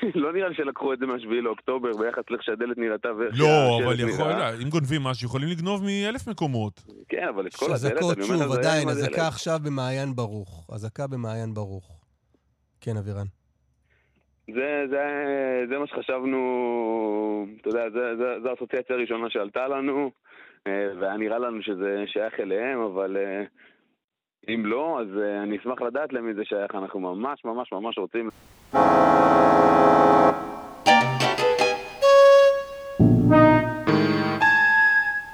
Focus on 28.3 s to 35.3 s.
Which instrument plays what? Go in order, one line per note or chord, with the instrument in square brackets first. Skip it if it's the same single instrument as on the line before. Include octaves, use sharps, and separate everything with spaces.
[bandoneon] E2 G#2 C#3 A3 C4 C#4
[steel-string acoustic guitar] A#3 D5 G5 A#5
C3
A3 C#4 D#4 E4 F#4 G4
G#4 A4 B4
G3 D#5 G#5
[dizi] C#5
[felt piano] A#1 B2 D3
[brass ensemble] D#4
[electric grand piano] A2 D#3 G#3
[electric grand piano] G#5 A5 [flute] G#6